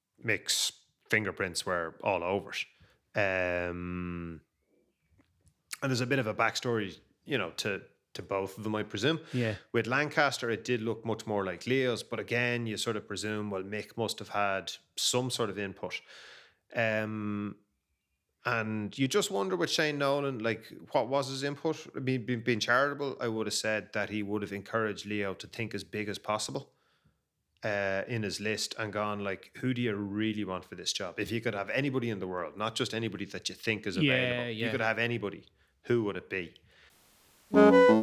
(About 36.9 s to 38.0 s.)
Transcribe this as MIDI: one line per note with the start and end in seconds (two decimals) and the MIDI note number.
37.53 37.80 42
37.53 37.71 56
37.72 37.91 71
37.88 37.99 45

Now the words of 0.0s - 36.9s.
Mick's fingerprints were all over it. Um, and there's a bit of a backstory, you know, to to both of them, I presume. Yeah. With Lancaster, it did look much more like Leo's, but again, you sort of presume, well, Mick must have had some sort of input. Um, and you just wonder with Shane Nolan, like, what was his input? I mean, being, being charitable, I would have said that he would have encouraged Leo to think as big as possible uh, in his list and gone, like, who do you really want for this job? If you could have anybody in the world, not just anybody that you think is Yeah, available, yeah. you could have anybody, who would it be?